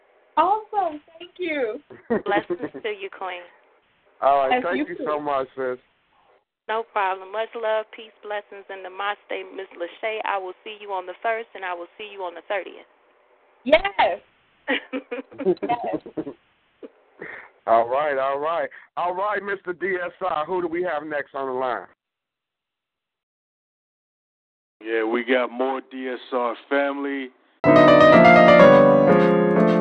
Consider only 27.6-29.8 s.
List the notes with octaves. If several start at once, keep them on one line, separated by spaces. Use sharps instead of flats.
D3 F#3 B3 D#4 E5
D#5
D5
D#5
F3 A#3 D4 E5
F5
D#5
D5
D3 G3 B3 C#5
F3 G#3 C#4
F3 A3 D4